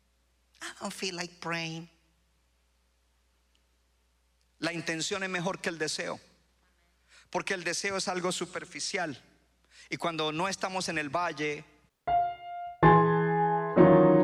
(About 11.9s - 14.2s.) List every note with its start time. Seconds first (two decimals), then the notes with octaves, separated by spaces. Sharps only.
12.07 F5
12.83 E3 G#4 G#5 A5 C6 A6
13.76 D#3 E3 F#3 C#4 D#4 F4